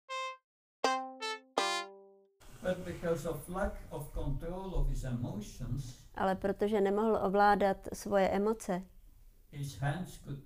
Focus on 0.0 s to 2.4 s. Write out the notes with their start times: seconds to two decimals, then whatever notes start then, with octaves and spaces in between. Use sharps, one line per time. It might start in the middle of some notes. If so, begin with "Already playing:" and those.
0.09 C5
0.84 C4 C5
1.21 A4
1.57 G3 F4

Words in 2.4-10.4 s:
But because of lack of control of his emotions, Ale protože nemohl ovládat svoje emoce,